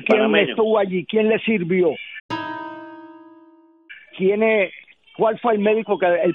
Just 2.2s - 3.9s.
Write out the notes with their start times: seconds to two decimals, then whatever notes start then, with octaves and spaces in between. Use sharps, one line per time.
2.30 D#4 E4